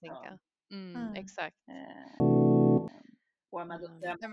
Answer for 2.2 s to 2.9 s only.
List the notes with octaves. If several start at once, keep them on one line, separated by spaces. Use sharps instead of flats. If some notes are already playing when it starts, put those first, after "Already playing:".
Already playing: C3 E3 A3 D4 F#4